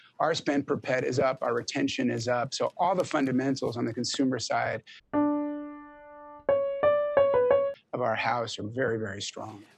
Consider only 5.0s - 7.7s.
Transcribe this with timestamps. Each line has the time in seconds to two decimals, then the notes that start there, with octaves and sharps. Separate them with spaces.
5.13 D4
6.49 C#5
6.83 D5
7.17 C#5
7.34 B4
7.51 C#5